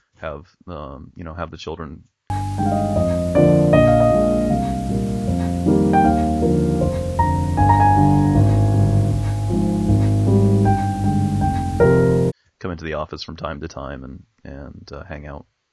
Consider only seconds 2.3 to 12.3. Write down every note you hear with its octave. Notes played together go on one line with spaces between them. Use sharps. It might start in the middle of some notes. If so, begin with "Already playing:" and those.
Already playing: G1 G#5
G2 D#3 G#3 G5
F5
D#5
F5
F2 D#5
D3 F3 A#3 D5
A#1 D#5
F5
D#5
A#2 G#3
C2 F5
A#2 G3 A#3
F2
D#3 G3 A#3
G5
D#2 F5
D3 F3 A#4
F1 C5
F2 D3 A#5
G1 G#5
A#5
G#5
G2 D3
G#1
G2 D3
G#1
G#2 F3
G#1
G#2 G3
G1 G5
G2 D3 G#3 G5
F1 G5
F2 C3 A#4